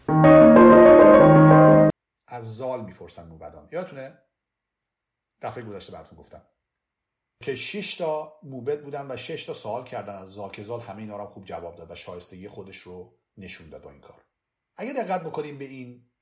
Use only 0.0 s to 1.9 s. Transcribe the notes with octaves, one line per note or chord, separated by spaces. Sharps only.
D#3
D#4 C#5
A#3
F3 C5
F3 D#5
D#4 C#5
G#3 C5
C#5
D#3
D#3
D#4 C5
G#3 D#5